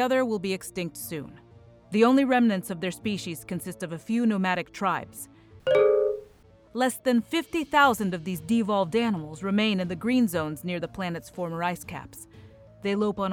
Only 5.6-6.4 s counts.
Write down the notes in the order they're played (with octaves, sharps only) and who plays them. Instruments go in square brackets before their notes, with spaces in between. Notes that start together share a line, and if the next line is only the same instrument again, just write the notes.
[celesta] C5
D5
G#4
A4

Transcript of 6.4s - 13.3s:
Less than 50,000 of these devolved animals remain in the green zones near the planet's former ice caps. They lope on